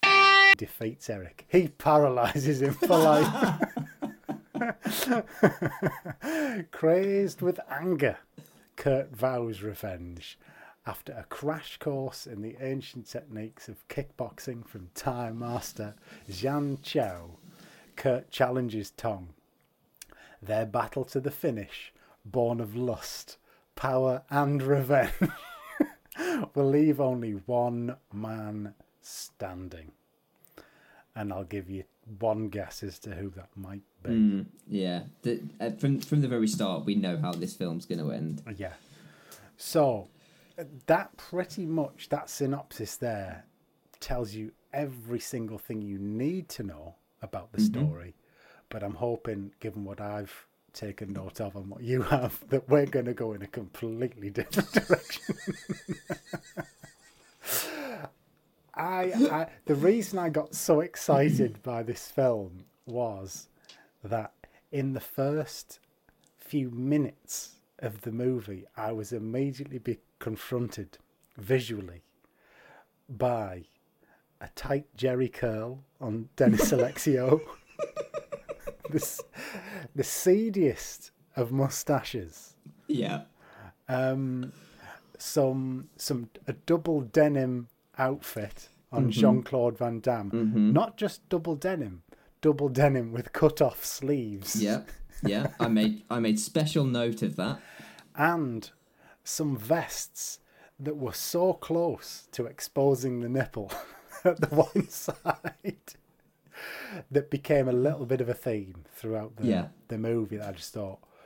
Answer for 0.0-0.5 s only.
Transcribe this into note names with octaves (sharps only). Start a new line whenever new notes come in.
G4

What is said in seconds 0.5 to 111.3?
defeats Eric, he paralyzes him for life. Crazed with anger, Kurt vows revenge after a crash course in the ancient techniques of kickboxing from Thai master Xian Chow. Kurt challenges Tong. Their battle to the finish, born of lust, power, and revenge, will leave only one man standing. And I'll give you one guess as to who that might be. Mm, yeah, the, uh, from from the very start, we know how this film's going to end. Yeah. So that pretty much that synopsis there tells you every single thing you need to know about the Mm-hmm. story. But I'm hoping, given what I've taken note of and what you have, that we're going to go in a completely different direction. I, I the reason I got so excited by this film was that in the first few minutes of the movie, I was immediately be confronted visually by a tight Jheri curl on Dennis Alexio, the, the seediest of mustaches, Yeah, um, some some a double denim outfit on Jean Claude Van Damme, not just double denim, double denim with cut off sleeves. yeah, yeah. I made I made special note of that. and some vests that were so close to exposing the nipple at the one side that became a little bit of a theme throughout the, Yeah. the movie that I just thought